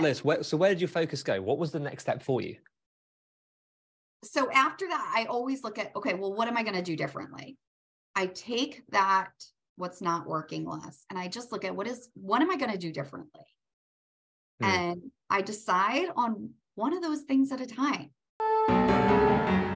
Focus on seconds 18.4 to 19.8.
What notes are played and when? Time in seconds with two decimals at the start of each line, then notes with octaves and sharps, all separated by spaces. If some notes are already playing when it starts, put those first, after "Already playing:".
Already playing: A4
18.68 B1 B2
18.88 C2 C3
19.08 C#2 C#3
19.27 D#2 D#3
19.47 F#2 F#3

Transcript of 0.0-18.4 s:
list, where, so where did your focus go? What was the next step for you? So after that, I always look at, okay, well, what am I going to do differently? I take that what's not working less and I just look at what is, what am I going to do differently? Hmm. And I decide on one of those things at a time.